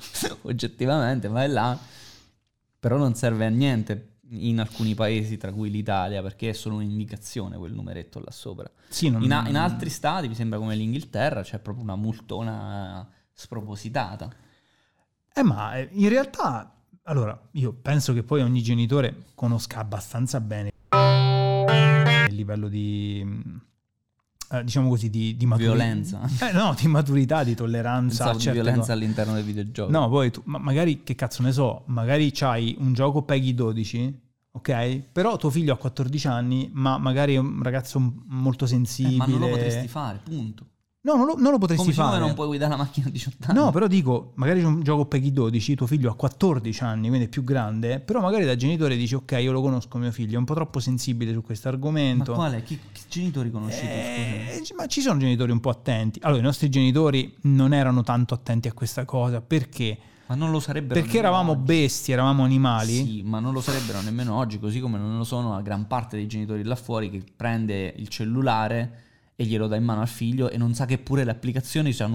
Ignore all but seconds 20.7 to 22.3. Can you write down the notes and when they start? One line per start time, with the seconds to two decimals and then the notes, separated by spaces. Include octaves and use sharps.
20.93 C3 G3
21.68 D3 A3
22.06 A#3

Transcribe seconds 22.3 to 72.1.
il livello di... Eh, diciamo così, di, di maturità. Violenza. Eh, no, di maturità, di tolleranza. Pensavo di violenza cose. all'interno del videogioco. No, poi tu, ma magari, che cazzo ne so, magari c'hai un gioco Peggy 12 ok? Però tuo figlio ha 14 anni, ma magari è un ragazzo molto sensibile. Eh, ma non lo potresti fare, punto. No, non lo, non lo potresti Come fare. Come non puoi guidare la macchina a 18 anni. No, però dico, magari c'è un gioco Peggy 12, tuo figlio ha 14 anni, quindi è più grande, però magari da genitore dici ok, io lo conosco mio figlio, è un po' troppo sensibile su questo argomento. Ma quale? Chi, chi genitori conosci eh, Ma ci sono genitori un po' attenti. Allora, i nostri genitori non erano tanto attenti a questa cosa, perché? Ma non lo sarebbero Perché eravamo oggi. bestie, eravamo animali? Sì, ma non lo sarebbero nemmeno oggi, così come non lo sono la gran parte dei genitori là fuori che prende il cellulare e glielo dà in mano al figlio e non sa che pure le applicazioni hanno